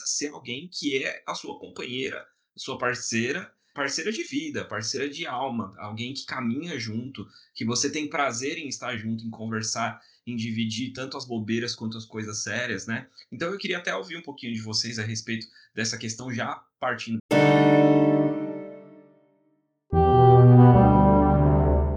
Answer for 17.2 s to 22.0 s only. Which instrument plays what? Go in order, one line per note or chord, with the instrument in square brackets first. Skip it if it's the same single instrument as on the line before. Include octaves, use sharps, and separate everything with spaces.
[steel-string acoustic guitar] D3 G3 A3 D#4 A4
[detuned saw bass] E2 [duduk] G4
[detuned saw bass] B2
[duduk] B3
[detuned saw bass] D2 [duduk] G3
[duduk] C3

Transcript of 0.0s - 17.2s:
ser alguém que é a sua companheira, sua parceira, parceira de vida, parceira de alma, alguém que caminha junto, que você tem prazer em estar junto, em conversar, em dividir tanto as bobeiras quanto as coisas sérias, né? Então eu queria até ouvir um pouquinho de vocês a respeito dessa questão já partindo